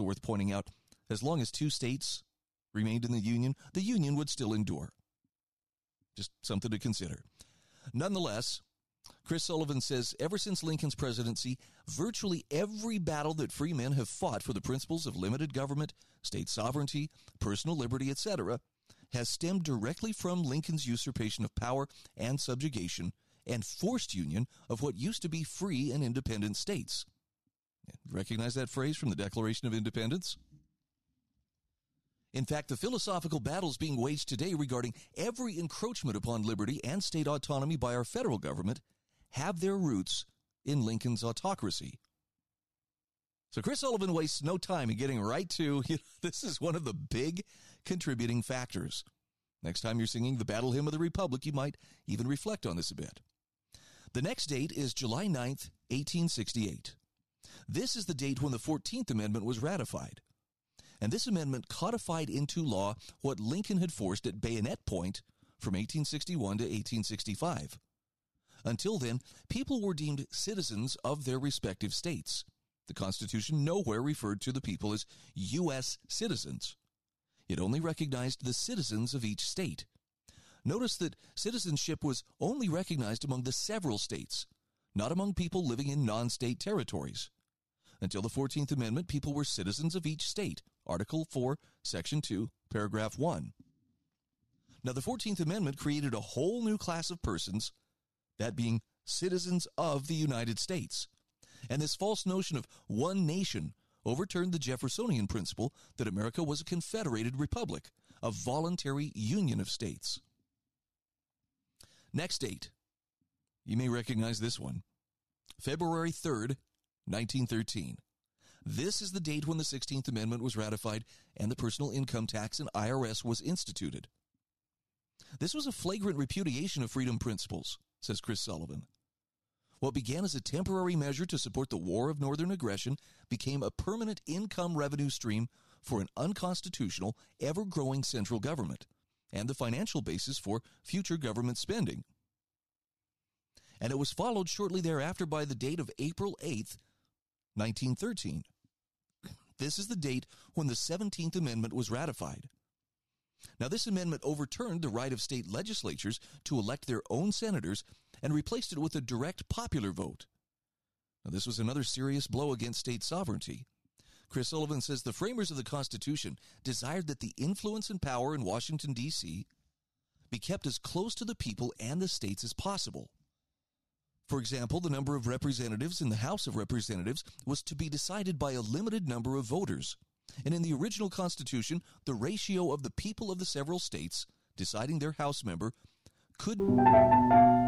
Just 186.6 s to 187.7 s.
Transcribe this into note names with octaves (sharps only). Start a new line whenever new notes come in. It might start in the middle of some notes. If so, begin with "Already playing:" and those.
Already playing: G3
B2
G5
A5
B2 E5 G5
B2 A5
B2 F5 A5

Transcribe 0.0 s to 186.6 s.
worth pointing out as long as two states remained in the Union, the Union would still endure. Just something to consider. Nonetheless, Chris Sullivan says ever since Lincoln's presidency, virtually every battle that free men have fought for the principles of limited government, state sovereignty, personal liberty, etc., has stemmed directly from Lincoln's usurpation of power and subjugation and forced union of what used to be free and independent states. Recognize that phrase from the Declaration of Independence? In fact, the philosophical battles being waged today regarding every encroachment upon liberty and state autonomy by our federal government have their roots in Lincoln's autocracy. So Chris Sullivan wastes no time in getting right to you know, this is one of the big contributing factors. Next time you're singing the Battle Hymn of the Republic, you might even reflect on this a bit. The next date is July 9th, 1868. This is the date when the 14th Amendment was ratified. And this amendment codified into law what Lincoln had forced at bayonet point from 1861 to 1865. Until then, people were deemed citizens of their respective states. The Constitution nowhere referred to the people as U.S. citizens. It only recognized the citizens of each state. Notice that citizenship was only recognized among the several states, not among people living in non state territories. Until the 14th Amendment, people were citizens of each state. Article 4, Section 2, Paragraph 1. Now, the 14th Amendment created a whole new class of persons, that being citizens of the United States. And this false notion of one nation overturned the Jeffersonian principle that America was a confederated republic, a voluntary union of states. Next date. You may recognize this one. February 3rd, 1913. This is the date when the 16th Amendment was ratified and the personal income tax and IRS was instituted. This was a flagrant repudiation of freedom principles, says Chris Sullivan. What began as a temporary measure to support the war of northern aggression became a permanent income revenue stream for an unconstitutional, ever growing central government and the financial basis for future government spending. And it was followed shortly thereafter by the date of April 8th, 1913. This is the date when the 17th Amendment was ratified. Now, this amendment overturned the right of state legislatures to elect their own senators and replaced it with a direct popular vote. Now, this was another serious blow against state sovereignty. Chris Sullivan says the framers of the Constitution desired that the influence and power in Washington, D.C. be kept as close to the people and the states as possible. For example, the number of representatives in the House of Representatives was to be decided by a limited number of voters. And in the original Constitution, the ratio of the people of the several states deciding their House member could